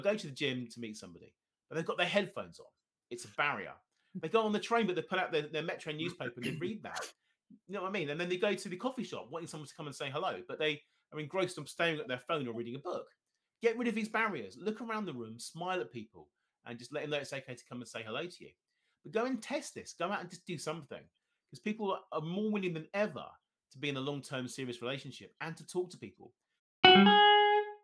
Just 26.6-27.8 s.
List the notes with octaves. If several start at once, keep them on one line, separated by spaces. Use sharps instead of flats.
F#4
G3
G#4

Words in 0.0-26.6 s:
I go to the gym to meet somebody, but they've got their headphones on. It's a barrier. They go on the train, but they put out their, their Metro newspaper and they read that. You know what I mean? And then they go to the coffee shop wanting someone to come and say hello, but they are engrossed on staring at their phone or reading a book. Get rid of these barriers. Look around the room, smile at people, and just let them know it's okay to come and say hello to you. But go and test this. Go out and just do something because people are- more willing than ever to be in a long term serious relationship and to talk to people